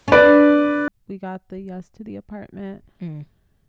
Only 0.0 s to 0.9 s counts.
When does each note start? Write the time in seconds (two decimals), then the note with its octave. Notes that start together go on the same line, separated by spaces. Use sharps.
0.08 C#4
0.12 D4 B4 D5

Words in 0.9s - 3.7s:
we got the yes to the apartment. mm.